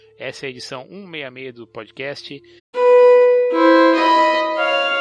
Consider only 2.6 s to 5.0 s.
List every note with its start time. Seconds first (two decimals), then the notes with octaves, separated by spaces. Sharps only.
2.75 B4
3.52 E4 C5
3.95 D#5 B5
4.57 C#5 F5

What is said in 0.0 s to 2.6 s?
Essa é a edição 166 do podcast.